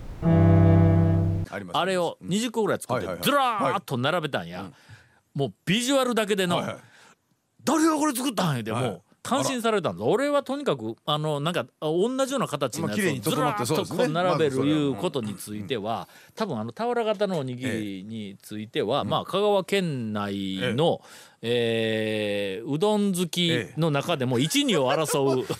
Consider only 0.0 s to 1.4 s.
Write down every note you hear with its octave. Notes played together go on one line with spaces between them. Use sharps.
G2 E3